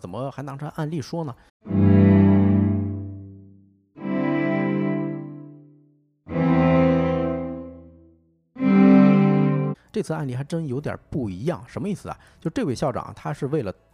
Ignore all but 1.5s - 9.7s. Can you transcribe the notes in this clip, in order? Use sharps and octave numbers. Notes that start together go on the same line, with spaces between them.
G2 E3 A3
D3 G3 C4 E4
E2 E3 C4
D3 G3 C4